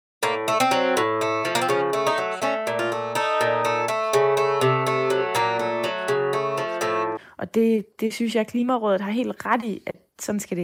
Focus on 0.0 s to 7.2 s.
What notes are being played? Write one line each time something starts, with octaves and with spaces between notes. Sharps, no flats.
A2 A#3
A3
C4
F#3
A2
A3
F3
A#3
C4
C#3 C#4
A3
D#4
F#3
A3 C#4
A#2
F4
A3
A3 D#4
A#2
A3
A3
C#3
A3
C3
A3
F#3
A#2 A#3
A3
F#3
C#3
A3
F3
A2 A3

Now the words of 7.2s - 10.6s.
Og det, det synes jeg, at Klimarådet har helt ret i, at sådan skal det